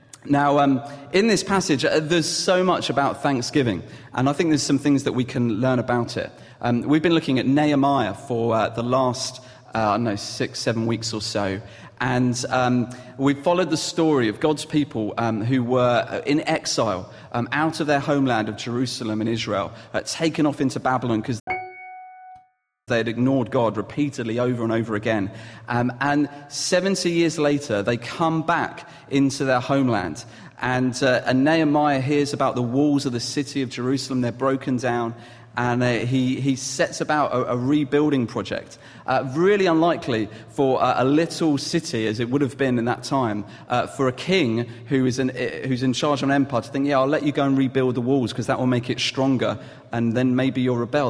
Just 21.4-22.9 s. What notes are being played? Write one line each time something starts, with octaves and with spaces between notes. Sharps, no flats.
F#5 C#7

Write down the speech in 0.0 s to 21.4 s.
Now, um, in this passage, uh, there's so much about Thanksgiving, and I think there's some things that we can learn about it. Um, we've been looking at Nehemiah for uh, the last, uh, I don't know, six, seven weeks or so, and um, we followed the story of God's people um, who were uh, in exile um, out of their homeland of Jerusalem and Israel, uh, taken off into Babylon because